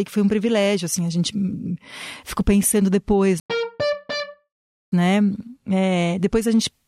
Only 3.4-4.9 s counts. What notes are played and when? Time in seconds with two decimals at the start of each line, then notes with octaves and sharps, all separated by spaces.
3.51 A#4
3.80 D5
4.10 D5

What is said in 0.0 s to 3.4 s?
que foi um privilégio, assim, a gente ficou pensando depois,